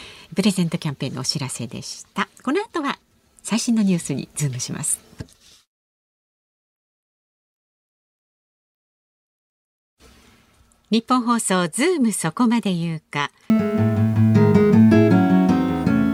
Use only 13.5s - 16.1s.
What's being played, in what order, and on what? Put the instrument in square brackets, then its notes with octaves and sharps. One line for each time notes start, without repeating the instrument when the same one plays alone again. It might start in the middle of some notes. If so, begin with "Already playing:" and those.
Already playing: [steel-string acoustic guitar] A3
G#3
A2
A2
A2
D#3 G#3
D#2 G#3
A2 A3
A2 E4 G#4
F#3 C#4 E4
F#3
E2 C4 D#4
E2
C3 A3 C#4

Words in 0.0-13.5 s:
プレゼントキャンペーンのお知らせでした。この後は最新のニュースにズームします。ニッポン放送ズームそこまで言うか。